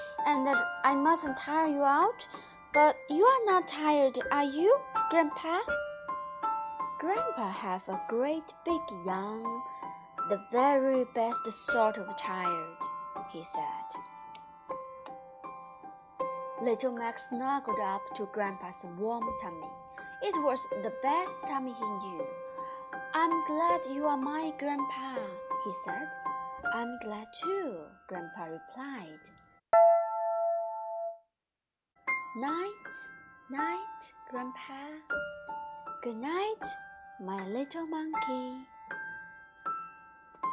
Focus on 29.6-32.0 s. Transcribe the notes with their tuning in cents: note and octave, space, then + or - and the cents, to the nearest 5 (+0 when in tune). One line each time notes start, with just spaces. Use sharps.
E5 +40 A5 +0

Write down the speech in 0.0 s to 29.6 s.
and that I mustn't tire you out, but you are not tired, are you, Grandpa? Grandpa have a great big yawn, the very best sort of tired, he said. Little Mac snuggled up to Grandpa's warm tummy. It was the best tummy he knew. I'm glad you are my grandpa, he said. I'm glad too, Grandpa replied.